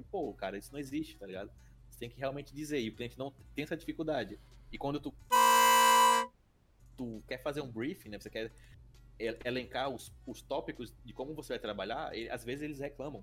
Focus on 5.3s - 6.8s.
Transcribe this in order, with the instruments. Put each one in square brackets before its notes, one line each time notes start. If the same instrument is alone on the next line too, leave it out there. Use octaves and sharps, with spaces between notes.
[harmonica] A#3 C5 B5